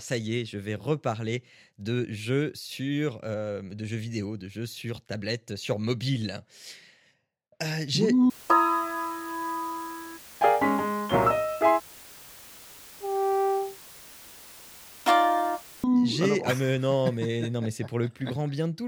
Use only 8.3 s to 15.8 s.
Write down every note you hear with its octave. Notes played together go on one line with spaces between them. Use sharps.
E4 A#5 D#6
G#4 A#4 D5 F5 G5 G#5
G#3 C#4 G#5 B6
G#3
C2 A#2 F#3 C#5 G7
D#5 E6
E4 G#4 E5 G#5 C6
G4
D#4 F4 D5 D6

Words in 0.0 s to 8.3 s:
Ça y est, je vais reparler de jeux sur, euh, de jeux vidéo, de jeux sur tablette, sur mobile. Euh, j'ai,